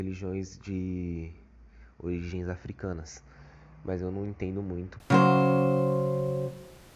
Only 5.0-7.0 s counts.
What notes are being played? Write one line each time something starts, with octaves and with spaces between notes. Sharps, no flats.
C#3 F#3 C5